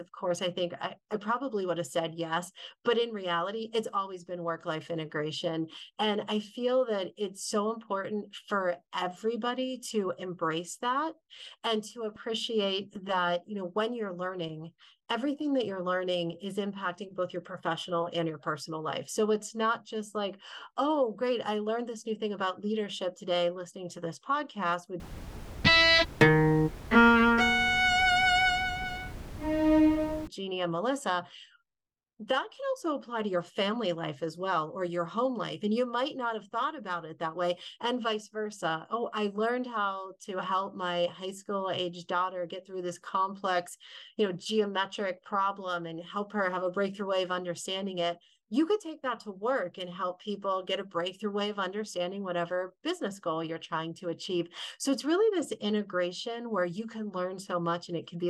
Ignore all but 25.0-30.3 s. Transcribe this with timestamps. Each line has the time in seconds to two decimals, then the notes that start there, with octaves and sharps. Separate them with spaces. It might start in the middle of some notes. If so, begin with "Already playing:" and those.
25.67 E4
26.21 D#3
26.91 A#3
27.38 F#5
29.41 D#4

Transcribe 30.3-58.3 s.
Jeanniey and Melissa that can also apply to your family life as well or your home life and you might not have thought about it that way and vice versa oh i learned how to help my high school age daughter get through this complex you know geometric problem and help her have a breakthrough way of understanding it you could take that to work and help people get a breakthrough way of understanding whatever business goal you're trying to achieve. So it's really this integration where you can learn so much and it can be